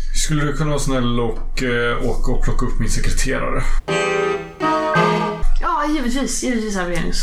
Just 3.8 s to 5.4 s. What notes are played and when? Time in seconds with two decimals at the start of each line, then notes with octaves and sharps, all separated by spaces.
3.88 E2 G3 G4
4.60 A3 D#4 F#4
4.95 E3 G#3 A#3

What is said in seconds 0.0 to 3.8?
Skulle du kunna vara snäll och eh, åka och plocka upp min sekreterare?